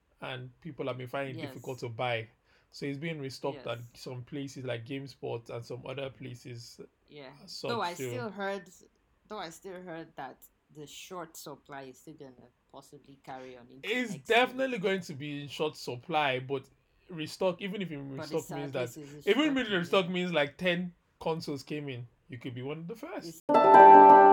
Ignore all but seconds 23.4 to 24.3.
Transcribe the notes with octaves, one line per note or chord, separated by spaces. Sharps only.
D4
E5 A5
G3
G5 B5
G3
D4
D4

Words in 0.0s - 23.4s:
and people have been finding it Yes. difficult to buy. So it's being restocked at some places like GameSpot and some other places. Yeah. So though I too. still heard though I still heard that the short supply is still gonna possibly carry on into It's next year. definitely going to be in short supply, but restock even if you restock uh, means that even if restock, restock means like ten consoles came in, you could be one of the first.